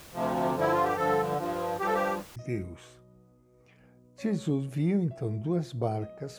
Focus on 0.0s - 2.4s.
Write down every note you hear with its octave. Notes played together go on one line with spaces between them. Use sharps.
D2 C3 F3
G2 D3 F3 E4
F4
G4
G2 D3 F3 A4
G2 F3
G2 F3 G4
A4
G4